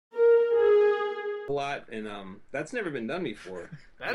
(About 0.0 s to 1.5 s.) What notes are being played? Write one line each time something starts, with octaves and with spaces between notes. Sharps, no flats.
A#4
G#4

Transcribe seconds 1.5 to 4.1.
lot, and um, that's never been done before. That